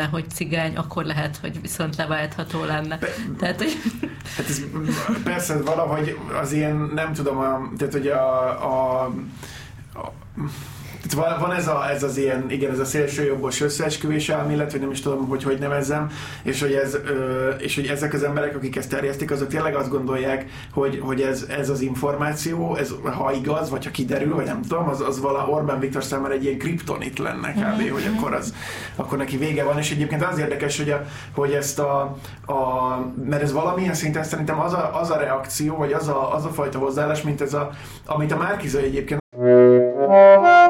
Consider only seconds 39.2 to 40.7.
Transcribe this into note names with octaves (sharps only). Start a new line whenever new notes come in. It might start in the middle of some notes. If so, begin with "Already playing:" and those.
B2
C#3
G3
F4